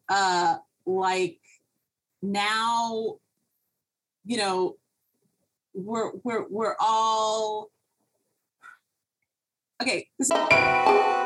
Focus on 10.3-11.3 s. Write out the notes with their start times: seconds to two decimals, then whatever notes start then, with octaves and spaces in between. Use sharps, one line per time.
10.31 D#4 E4
10.51 C4 E4 F#4 B4 D7
10.86 G#4 A5